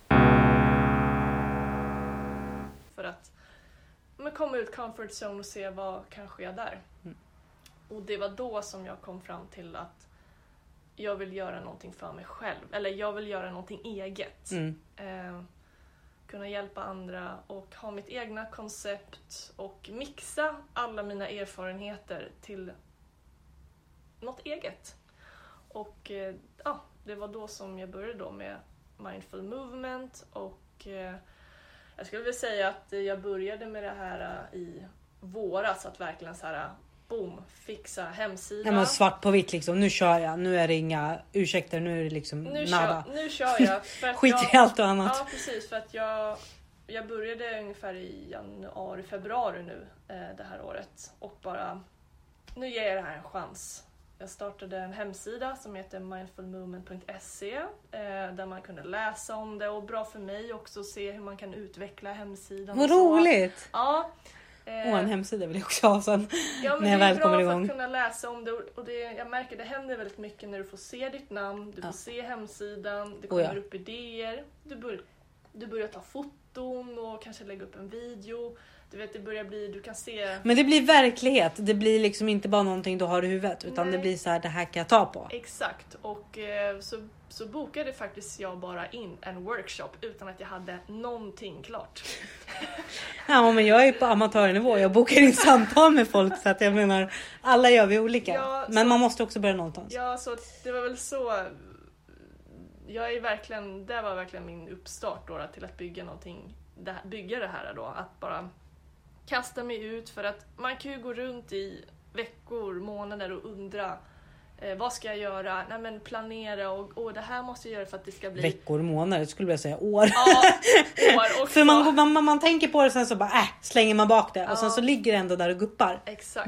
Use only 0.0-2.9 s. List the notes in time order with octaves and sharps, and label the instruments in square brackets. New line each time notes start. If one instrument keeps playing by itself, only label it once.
[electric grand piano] C#2 B2